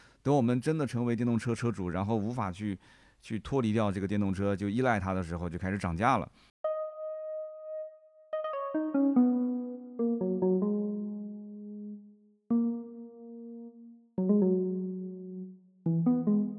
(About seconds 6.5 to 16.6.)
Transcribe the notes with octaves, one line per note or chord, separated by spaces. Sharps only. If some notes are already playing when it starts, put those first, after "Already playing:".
D#5
D#5
D#5
C#5
D#4
C#4
B3
A#3
F#3
F#3
G#3
A#3
F#3
G#3
F#3
E3
B3
G#3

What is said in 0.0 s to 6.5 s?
等我们真的成为电动车车主，然后无法去去脱离掉这个电动车，就依赖它的时候就开始涨价了。